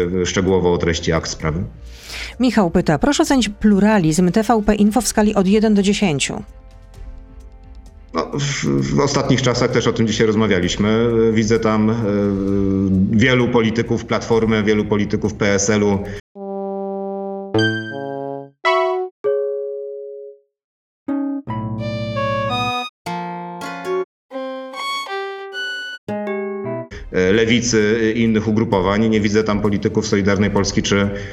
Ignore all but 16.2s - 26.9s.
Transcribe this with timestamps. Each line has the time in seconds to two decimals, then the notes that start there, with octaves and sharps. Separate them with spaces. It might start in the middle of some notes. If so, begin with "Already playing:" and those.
16.37 G3
17.54 A2 G6
17.92 C#3
18.65 F#4 E5 B5 C#6
19.24 G#4 C#5
21.08 C#4 D#4
21.47 B1 A2 B5
21.80 D5
22.16 C#5
22.50 B3 D#6
23.06 F3 A#3
23.61 C#4 F4 B4
23.85 F#4 C#5
24.31 C4
24.75 C#6
25.08 G4
25.53 F#6
26.08 G#3
26.27 G4
26.64 B2 E4